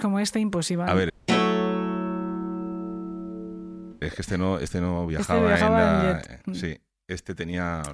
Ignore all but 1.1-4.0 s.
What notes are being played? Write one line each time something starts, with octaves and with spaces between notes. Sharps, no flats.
F#3 A3 E4 A4 C#5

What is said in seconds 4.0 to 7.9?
es que este no, este no viajaba, viajaba en la- en jet. Mm. Sí, este tenía.